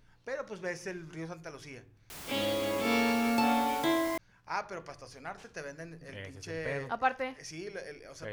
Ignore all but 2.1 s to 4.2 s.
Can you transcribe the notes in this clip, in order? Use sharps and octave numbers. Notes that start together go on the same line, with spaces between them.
G#2 C#4 E4 G#4 C#5
A#3 C#4 A4 A#4
C#4 D4 A4 F#5 A5
E4 C6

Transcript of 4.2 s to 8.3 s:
Ah, pero para estacionarte te venden el Ese es el pinche... pedo. Aparte, Sí, el- el- o sea, Sí.